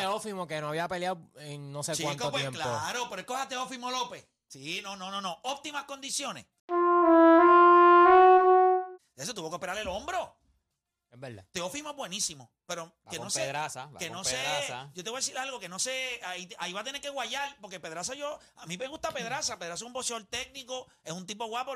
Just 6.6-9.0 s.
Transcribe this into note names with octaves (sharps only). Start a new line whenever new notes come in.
F4
E4
F4
F#4
F#4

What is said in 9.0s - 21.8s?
Eso tuvo que operar el hombro. Es verdad. Teófimo es buenísimo, pero Va que con no sé. Pedraza, va que con no Pedraza. sé. Yo te voy a decir algo que no sé. Ahí, ahí va a tener que guayar, porque Pedraza yo. A mí me gusta Pedraza. Pedraza es un boxeador técnico, es un tipo guapo.